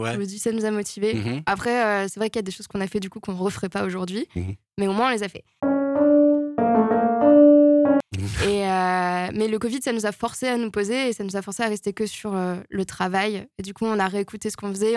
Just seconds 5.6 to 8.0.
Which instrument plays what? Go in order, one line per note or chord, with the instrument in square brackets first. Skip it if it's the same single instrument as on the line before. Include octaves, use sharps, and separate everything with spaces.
[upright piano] C#4
D4
A#3
A3
A#3
D4
C#4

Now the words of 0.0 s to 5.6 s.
Ouais. Je me dis, ça nous a motivés. Mhm. Après, euh, c'est vrai qu'il y a des choses qu'on a fait du coup qu'on ne referait pas aujourd'hui, Mhm. mais au moins on les a fait.